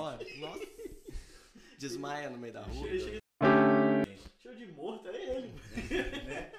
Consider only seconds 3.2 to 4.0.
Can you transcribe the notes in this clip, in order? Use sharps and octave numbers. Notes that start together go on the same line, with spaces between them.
D3 A3 C#4 G4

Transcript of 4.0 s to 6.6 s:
Cheio de morto, é ele. né?